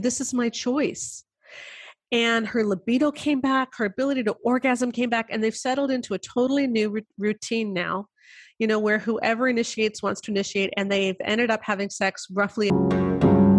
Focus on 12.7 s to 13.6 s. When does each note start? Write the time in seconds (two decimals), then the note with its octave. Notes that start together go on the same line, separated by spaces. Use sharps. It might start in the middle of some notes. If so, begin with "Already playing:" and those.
Already playing: C#2 C#3 F#3
12.91 F#2
13.21 C#2 G2 C#3 F#3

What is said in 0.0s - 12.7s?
This is my choice. And her libido came back, her ability to orgasm came back, and they've settled into a totally new r- routine now, you know, where whoever initiates wants to initiate, and they've ended up having sex roughly